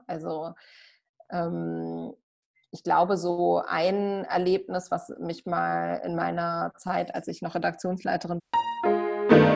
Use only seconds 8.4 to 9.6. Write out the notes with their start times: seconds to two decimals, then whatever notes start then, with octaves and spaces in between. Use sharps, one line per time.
8.53 A#5
8.83 G#3 F4
9.29 G2 D#3 A3 B3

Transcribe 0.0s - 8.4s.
Also ähm, ich glaube, so ein Erlebnis, was mich mal in meiner Zeit, als ich noch Redaktionsleiterin